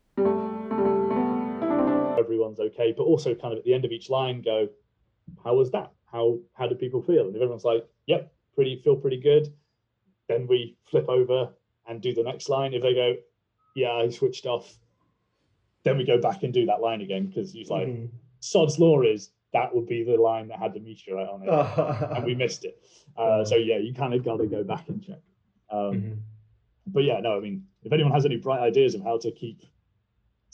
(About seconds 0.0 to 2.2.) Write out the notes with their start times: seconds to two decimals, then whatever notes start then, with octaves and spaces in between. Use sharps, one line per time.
0.17 G3
0.25 A3
0.71 A3
0.78 G3
0.85 A3
1.10 A3
1.16 B3
1.62 E4
1.70 D4
1.78 C4
1.87 D4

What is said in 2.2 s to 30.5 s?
everyone's okay, but also kind of at the end of each line go, How was that? How how do people feel? And if everyone's like, Yep, pretty feel pretty good, then we flip over and do the next line. If they go, Yeah, I switched off, then we go back and do that line again because he's like, mm-hmm. Sod's Law is that would be the line that had the meteorite on it, and we missed it. Uh, so yeah, you kind of got to go back and check. Um, mm-hmm. But yeah, no, I mean, if anyone has any bright ideas of how to keep